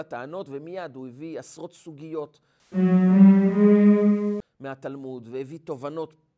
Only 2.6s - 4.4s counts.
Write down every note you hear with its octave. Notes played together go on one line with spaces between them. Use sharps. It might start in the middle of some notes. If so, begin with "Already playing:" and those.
F#3
G3
G#3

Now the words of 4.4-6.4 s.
מהתלמוד, והביא תובנות